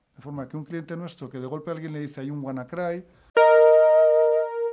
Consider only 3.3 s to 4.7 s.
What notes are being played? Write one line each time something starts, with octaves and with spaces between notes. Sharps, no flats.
A#4 D#5